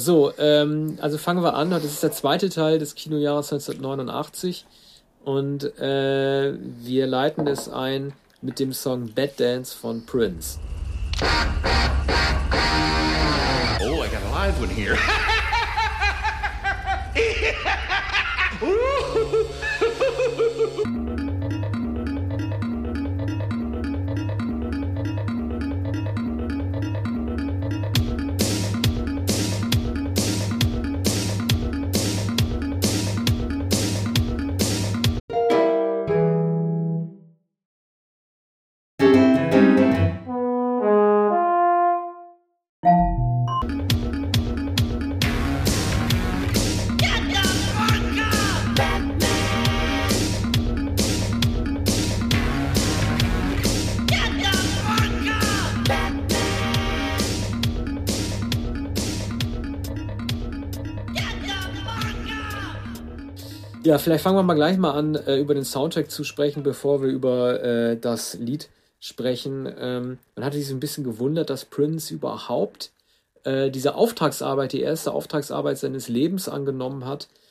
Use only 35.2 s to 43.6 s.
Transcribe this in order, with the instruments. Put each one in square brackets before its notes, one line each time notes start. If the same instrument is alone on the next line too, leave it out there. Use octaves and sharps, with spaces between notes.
[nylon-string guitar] A#4 F5
[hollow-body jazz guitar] G3 E4
[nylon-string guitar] E3 G#4
C4 C#4 G4 A4
C4 D4 E4
C#3 E3
G3 G#3 C4 C#4 D#4
A3 C4 E4 A#4
F#2 E3
[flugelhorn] B3
G#3
F4
[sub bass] F3 [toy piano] E4 F5 A5
[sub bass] F#1
B2
[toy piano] C6